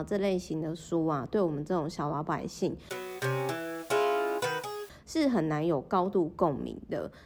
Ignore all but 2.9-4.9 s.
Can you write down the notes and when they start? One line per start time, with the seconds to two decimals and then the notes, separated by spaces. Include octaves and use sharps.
2.91 F#3 B3
3.22 C3 C#4
3.49 E3
3.90 G#3 C#4 E4 F4
4.42 D#3 F#4 B4
4.64 G#4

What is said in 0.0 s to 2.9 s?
这类型的书啊，对我们这种小老百姓